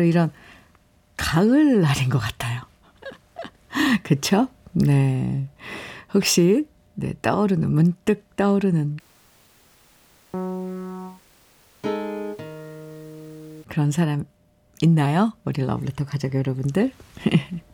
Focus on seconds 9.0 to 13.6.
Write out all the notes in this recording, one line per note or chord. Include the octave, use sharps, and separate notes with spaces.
F#3
G#3 D#4 G#4 A4
D#3